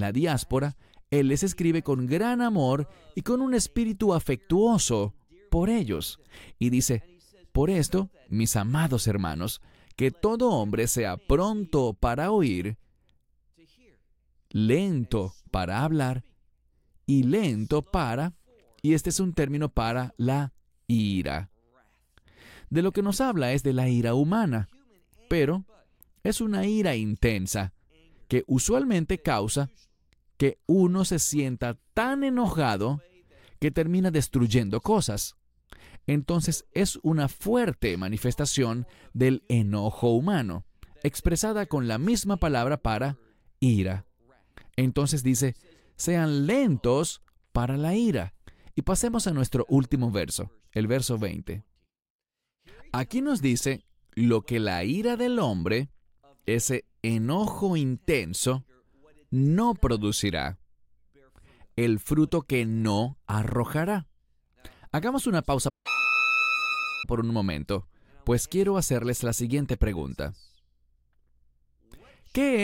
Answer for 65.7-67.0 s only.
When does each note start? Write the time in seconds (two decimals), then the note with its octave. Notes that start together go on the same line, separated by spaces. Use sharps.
65.86 D#6 E6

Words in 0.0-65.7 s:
la diáspora, Él les escribe con gran amor y con un espíritu afectuoso por ellos. Y dice, por esto, mis amados hermanos, que todo hombre sea pronto para oír, lento para hablar y lento para, y este es un término para la ira. De lo que nos habla es de la ira humana, pero es una ira intensa que usualmente causa que uno se sienta tan enojado que termina destruyendo cosas. Entonces es una fuerte manifestación del enojo humano, expresada con la misma palabra para ira. Entonces dice, sean lentos para la ira. Y pasemos a nuestro último verso, el verso 20. Aquí nos dice lo que la ira del hombre, ese enojo intenso, no producirá. El fruto que no arrojará. Hagamos una pausa